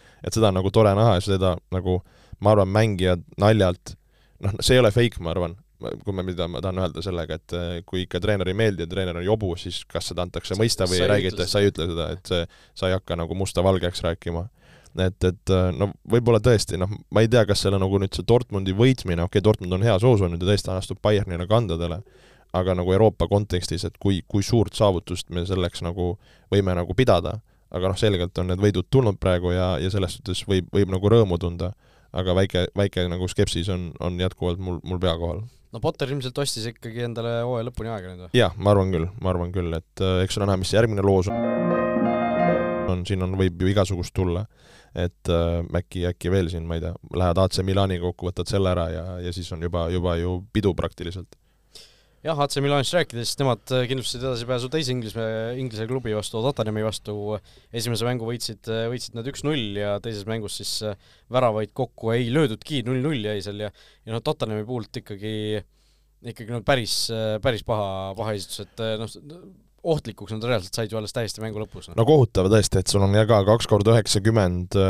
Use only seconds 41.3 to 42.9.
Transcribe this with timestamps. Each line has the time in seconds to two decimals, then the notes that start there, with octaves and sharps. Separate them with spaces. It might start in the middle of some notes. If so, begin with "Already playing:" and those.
Already playing: A#2 D5 F5
41.43 C5 D#5
41.57 F3
41.70 C5 D#5
41.96 A#2 D#5
42.05 F5
42.13 D#5
42.22 F5
42.31 D#5
42.36 F3 F5
42.48 C5 D#5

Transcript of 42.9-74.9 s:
on, siin on, võib ju igasugust tulla. et äh, äkki, äkki veel siin, ma ei tea, lähed AC Milaniga kokku, võtad selle ära ja, ja siis on juba, juba ju pidu praktiliselt jah, AC Milanist rääkides, nemad äh, kindlustasid edasipääsu teise Inglise, Inglise klubi vastu, Tottenhami vastu, esimese mängu võitsid, äh, võitsid nad üks-null ja teises mängus siis äh, väravaid kokku ei löödudki, null-null jäi seal ja ja noh, Tottenhami puhult ikkagi ikkagi no päris, päris paha, paha esitus, et noh, ohtlikuks nad reaalselt said ju alles täiesti mängu lõpus. no kohutav tõesti, et sul on ka kaks korda üheksakümmend,